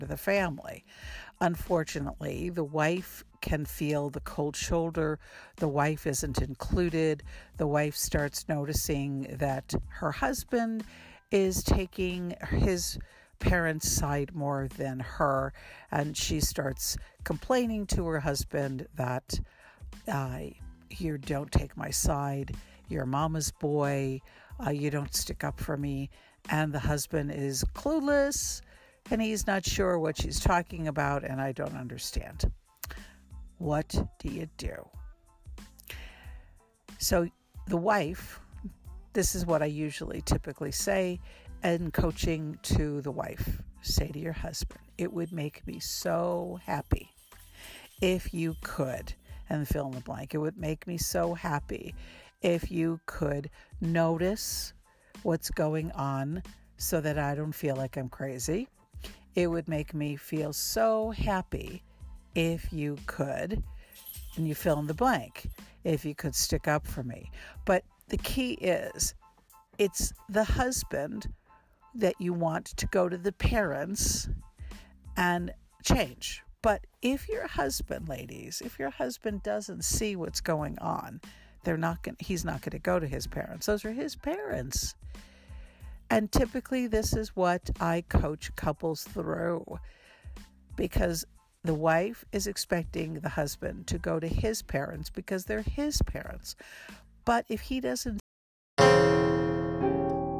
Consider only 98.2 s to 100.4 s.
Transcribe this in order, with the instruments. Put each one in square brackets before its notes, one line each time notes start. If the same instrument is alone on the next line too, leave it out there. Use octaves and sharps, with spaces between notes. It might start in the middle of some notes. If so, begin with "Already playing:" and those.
[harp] E1 [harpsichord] C#3 C4
[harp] C#4 G4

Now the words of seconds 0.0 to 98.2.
of the family. Unfortunately, the wife can feel the cold shoulder. The wife isn't included. The wife starts noticing that her husband is taking his parents' side more than her, and she starts complaining to her husband that uh, you don't take my side, you're mama's boy, uh, you don't stick up for me, and the husband is clueless and he's not sure what she's talking about, and I don't understand. What do you do? So, the wife, this is what I usually typically say in coaching to the wife say to your husband, It would make me so happy if you could, and fill in the blank, it would make me so happy if you could notice what's going on so that I don't feel like I'm crazy. It would make me feel so happy if you could, and you fill in the blank, if you could stick up for me. But the key is it's the husband that you want to go to the parents and change. But if your husband, ladies, if your husband doesn't see what's going on, they're not going he's not going to go to his parents. Those are his parents. And typically, this is what I coach couples through because the wife is expecting the husband to go to his parents because they're his parents. But if he doesn't